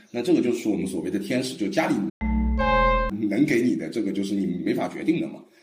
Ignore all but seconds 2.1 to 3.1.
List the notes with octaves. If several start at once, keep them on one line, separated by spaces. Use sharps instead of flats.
B1 A3
E1 C5 C#5 G#5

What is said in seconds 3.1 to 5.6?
能给你的这个就是你没法决定的嘛。